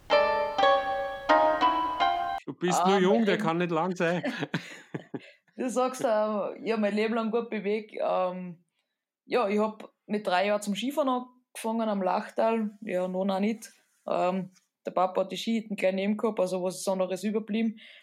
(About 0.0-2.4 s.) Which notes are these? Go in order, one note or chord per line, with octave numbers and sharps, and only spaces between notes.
G#3 A4 D5
G4 C#5
D#4 F4 G#4
E4 F#4
F4 G5